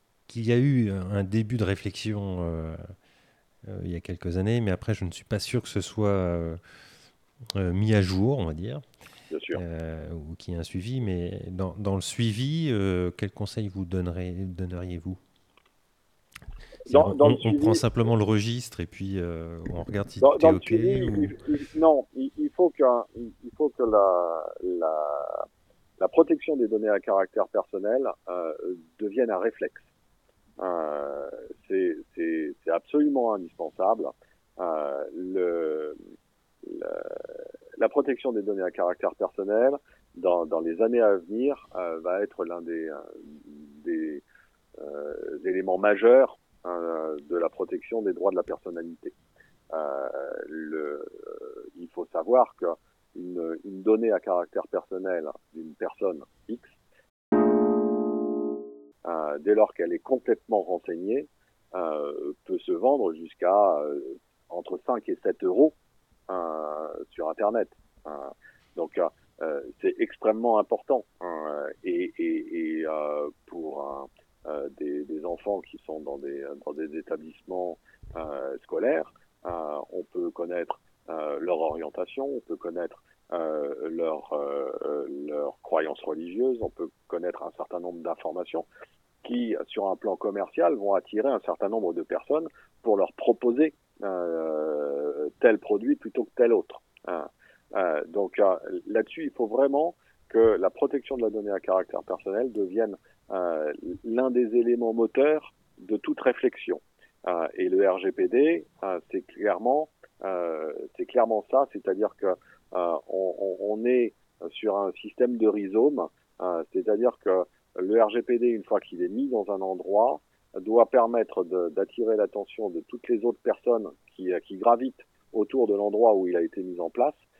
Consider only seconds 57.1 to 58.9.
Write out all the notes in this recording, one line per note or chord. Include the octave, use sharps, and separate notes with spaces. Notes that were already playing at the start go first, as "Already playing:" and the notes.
A3 A#3 D4 F4 G#4